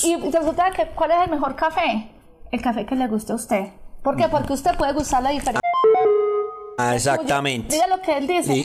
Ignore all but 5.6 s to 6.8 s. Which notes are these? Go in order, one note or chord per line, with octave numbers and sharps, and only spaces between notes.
F5
C6
A4
F#5
G#4